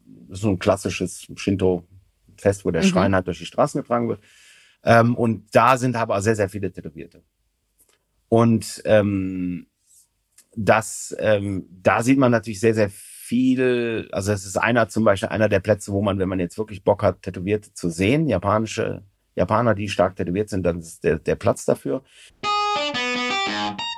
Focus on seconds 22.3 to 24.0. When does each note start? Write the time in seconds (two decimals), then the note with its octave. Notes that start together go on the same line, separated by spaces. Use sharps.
22.44 G#4
22.76 D4
22.94 B3
23.16 B3
23.30 G4
23.47 G#2
23.79 A#5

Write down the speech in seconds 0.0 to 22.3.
so ein klassisches Shinto-Fest, wo der Mhm. Schrein halt durch die Straßen getragen wird. Ähm, und da sind aber sehr, sehr viele Tätowierte. Und ähm, das, ähm, da sieht man natürlich sehr, sehr viel. Also es ist einer zum Beispiel einer der Plätze, wo man, wenn man jetzt wirklich Bock hat, Tätowierte zu sehen, japanische Japaner, die stark tätowiert sind, dann ist der, der Platz dafür.